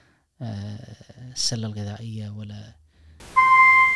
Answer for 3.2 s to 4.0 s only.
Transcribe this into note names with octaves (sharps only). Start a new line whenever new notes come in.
C6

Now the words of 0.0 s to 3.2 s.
آه، السلة الغذائية ولا